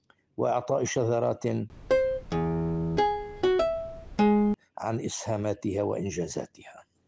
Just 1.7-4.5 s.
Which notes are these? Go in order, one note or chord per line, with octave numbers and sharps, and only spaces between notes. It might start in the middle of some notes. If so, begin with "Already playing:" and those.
C5
E2
G#4
F#4
E5
G#3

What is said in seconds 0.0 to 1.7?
وإعطاء شذرات